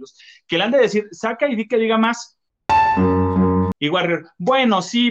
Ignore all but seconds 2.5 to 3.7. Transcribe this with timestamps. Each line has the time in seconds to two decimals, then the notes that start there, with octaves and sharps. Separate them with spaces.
2.69 A5
2.97 F#2
3.36 F#2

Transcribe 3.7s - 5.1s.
y Warrior, bueno, sí,